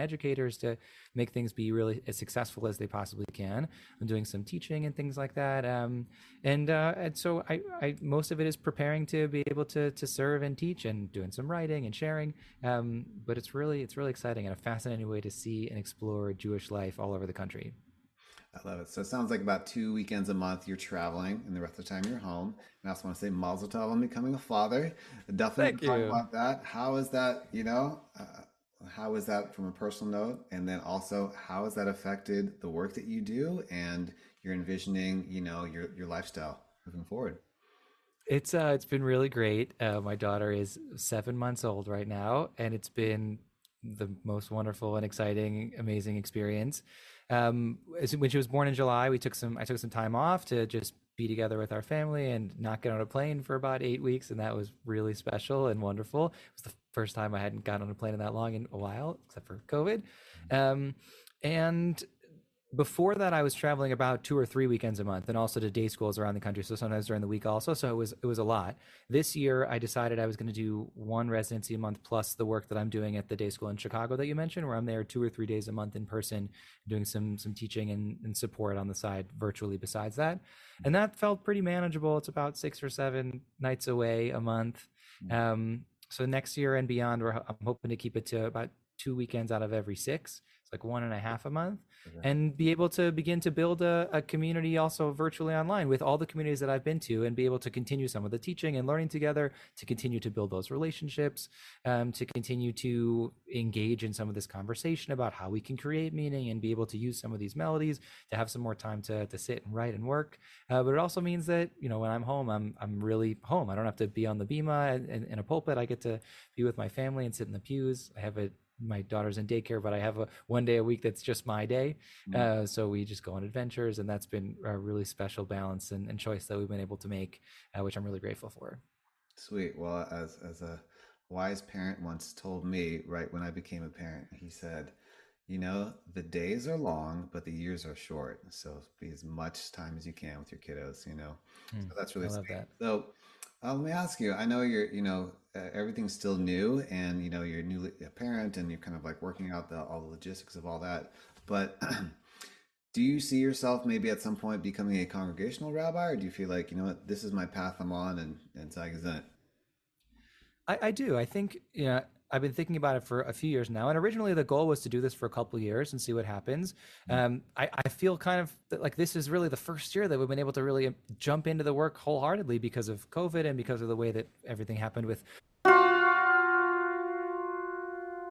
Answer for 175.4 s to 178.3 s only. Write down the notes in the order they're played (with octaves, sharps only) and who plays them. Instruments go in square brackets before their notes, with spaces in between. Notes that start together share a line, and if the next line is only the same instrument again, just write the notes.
[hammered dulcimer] F4 F#4